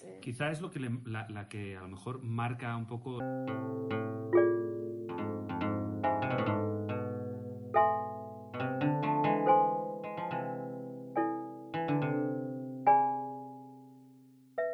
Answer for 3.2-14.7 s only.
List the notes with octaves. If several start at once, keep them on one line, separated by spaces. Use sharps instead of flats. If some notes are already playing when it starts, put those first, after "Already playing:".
Already playing: C3
A2
A2
F4 G#4 D5
F2
G#2
F2
G#2
G#2 G#4 C5 E5 G#5 B5
C3
B2
A2
G#2
B2
A4 E5 G#5 C6
B2
C3
D3
F3 A3
E3 G#3
A4 C5 G#5 C6
G#3
F3
C3 E3
E4 A4 D5 G#5
E3
D3
C3
G#4 D5 G#5 B5
B4 E5